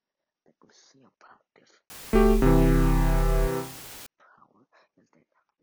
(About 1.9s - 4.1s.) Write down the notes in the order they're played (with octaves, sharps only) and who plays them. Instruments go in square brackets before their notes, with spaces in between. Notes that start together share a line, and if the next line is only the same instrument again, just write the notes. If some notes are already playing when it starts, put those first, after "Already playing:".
[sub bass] D1 [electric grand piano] A3 F#4 G4
[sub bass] D#1 [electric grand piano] C3 E3